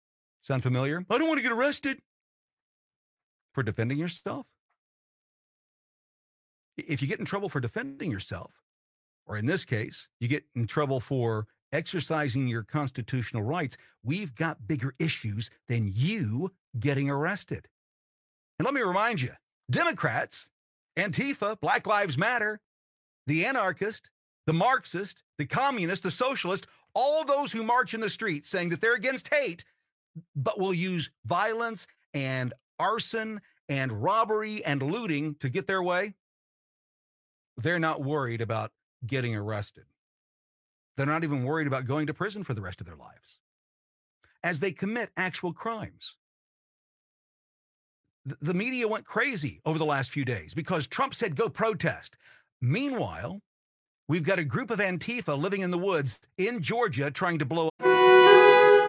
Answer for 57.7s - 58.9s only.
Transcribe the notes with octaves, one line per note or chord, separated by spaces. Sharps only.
F#4 B4
G#4